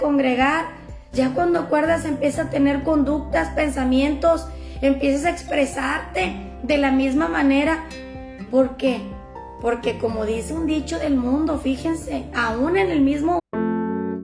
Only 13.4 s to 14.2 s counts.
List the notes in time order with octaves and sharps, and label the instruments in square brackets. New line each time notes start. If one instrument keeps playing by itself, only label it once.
[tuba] F2 [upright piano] A3
[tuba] F#2